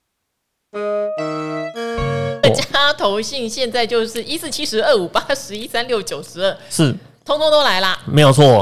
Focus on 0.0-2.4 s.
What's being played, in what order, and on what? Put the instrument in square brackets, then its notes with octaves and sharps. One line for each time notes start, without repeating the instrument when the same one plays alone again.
[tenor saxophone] G#3 [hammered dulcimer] D#5
[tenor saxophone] D#3 [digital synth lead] E5
[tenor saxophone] A#3 [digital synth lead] G#6
[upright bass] G2 C#3 [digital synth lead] C#5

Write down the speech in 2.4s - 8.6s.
各家投信现在就是一四七十二五八十一三六九十二，是通通都来啦，没有错。